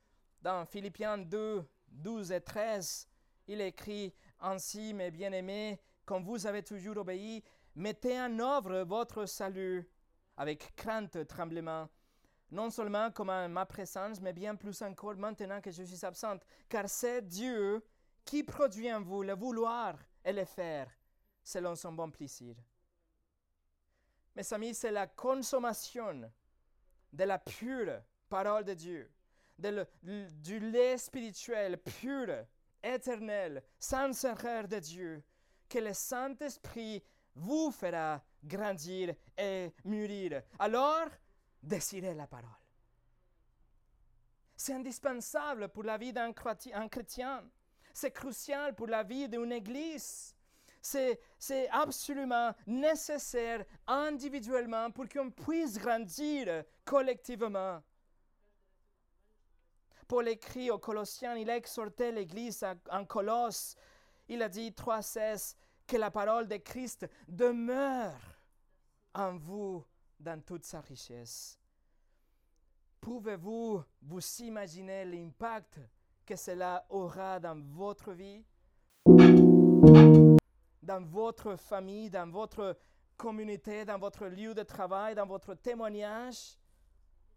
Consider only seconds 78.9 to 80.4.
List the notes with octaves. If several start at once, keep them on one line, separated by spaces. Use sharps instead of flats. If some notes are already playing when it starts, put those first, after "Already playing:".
F3 B3 D#4 F#4
D#3 A#3 D#4 A#4